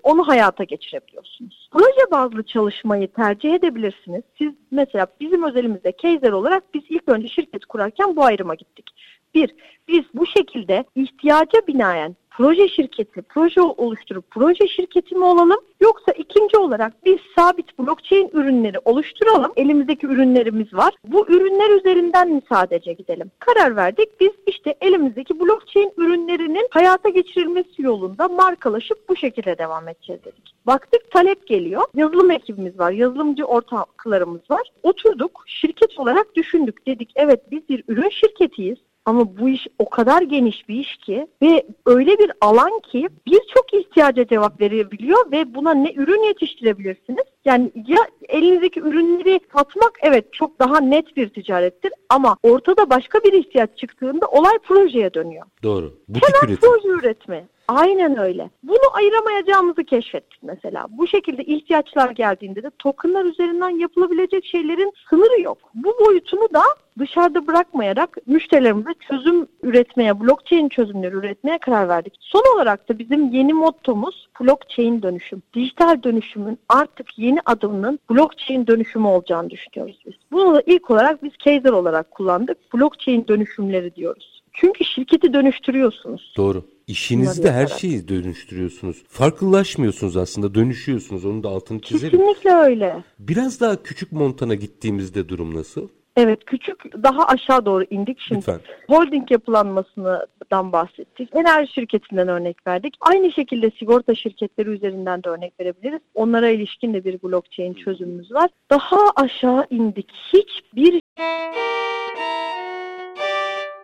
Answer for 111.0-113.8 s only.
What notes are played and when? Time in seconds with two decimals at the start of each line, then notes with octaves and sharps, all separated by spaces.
111.18 E4
111.53 G4 A#4
112.16 E4 A#5
112.54 F#4
113.16 G4 D5